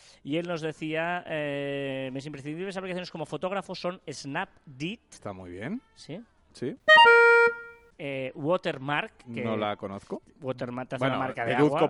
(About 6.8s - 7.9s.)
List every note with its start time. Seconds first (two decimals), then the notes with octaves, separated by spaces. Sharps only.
6.89 D#5
6.97 A#5
7.05 A#4